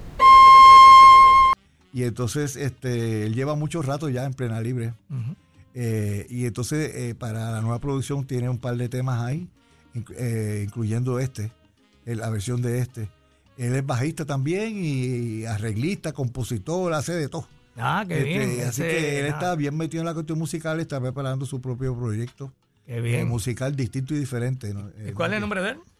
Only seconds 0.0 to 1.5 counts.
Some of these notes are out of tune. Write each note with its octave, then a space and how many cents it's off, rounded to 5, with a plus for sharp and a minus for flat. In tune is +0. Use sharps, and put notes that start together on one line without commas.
C6 +30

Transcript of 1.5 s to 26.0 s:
Y entonces este, él lleva mucho rato ya en plena libre. Eh, y entonces eh, para la nueva producción tiene un par de temas ahí eh, incluyendo este, la versión de este. Él es bajista también y arreglista, compositor, hace de todo. Ah, qué este, bien. Así que él está bien metido en la cuestión musical, está preparando su propio proyecto. Qué bien. Eh, musical distinto y diferente. ¿Cuál es el nombre de él?